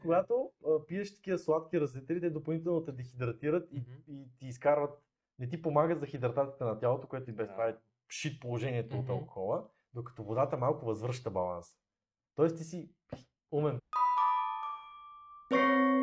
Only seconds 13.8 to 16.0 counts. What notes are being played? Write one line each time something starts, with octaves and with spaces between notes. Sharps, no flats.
B5 D#6
A5 D6
D6
C4 B4 C#5 C#6 A#6 C7